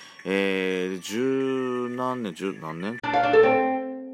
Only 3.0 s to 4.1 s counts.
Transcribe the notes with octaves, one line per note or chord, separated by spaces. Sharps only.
D4
F5
D4
A4
C4